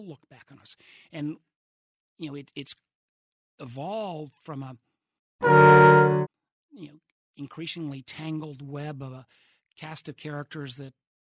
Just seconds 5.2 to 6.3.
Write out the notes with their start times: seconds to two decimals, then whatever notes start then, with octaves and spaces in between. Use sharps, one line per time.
5.44 D3 F#3 A#4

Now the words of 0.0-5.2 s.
look back on us. And you know, it, it's evolved from a